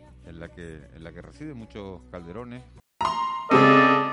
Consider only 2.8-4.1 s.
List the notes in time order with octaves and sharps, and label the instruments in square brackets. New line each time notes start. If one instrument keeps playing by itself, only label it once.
[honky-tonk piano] A#5 C6
[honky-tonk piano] C#3 G#3 C4 [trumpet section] A4 D5 D#5